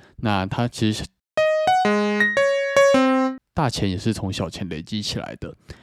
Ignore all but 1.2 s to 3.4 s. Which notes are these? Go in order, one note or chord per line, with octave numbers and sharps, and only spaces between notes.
D#5
F#5
G#3
A#6
C#5
C#5
C4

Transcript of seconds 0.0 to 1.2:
那它其实